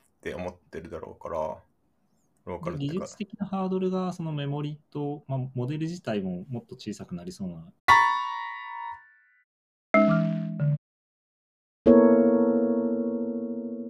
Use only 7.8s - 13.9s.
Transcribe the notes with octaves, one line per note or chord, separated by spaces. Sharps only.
A#5 B5 C#6 A6 B6
G#3 C#4 D#4
E3 D6 F6
D3
A#3 B3 E4 A4 A#4 C#5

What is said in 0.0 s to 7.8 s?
て思ってるだろうから、ローカル技術、的なハードルがそのメモリと、まあ、モデル自体ももっと小さくなりそうな